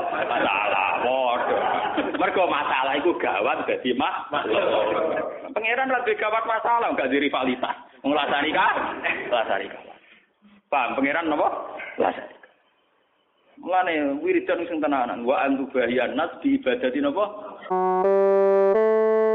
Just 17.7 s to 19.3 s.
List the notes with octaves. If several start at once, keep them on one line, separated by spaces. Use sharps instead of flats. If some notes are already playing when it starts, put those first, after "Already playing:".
Already playing: F#3
G3
A3